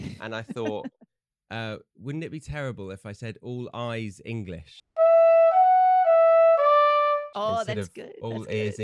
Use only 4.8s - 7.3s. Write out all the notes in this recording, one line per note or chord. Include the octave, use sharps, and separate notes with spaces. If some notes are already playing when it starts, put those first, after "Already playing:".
E5
F#5
E5
D5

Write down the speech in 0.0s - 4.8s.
and I thought, uh, wouldn't it be terrible if I said all eyes English?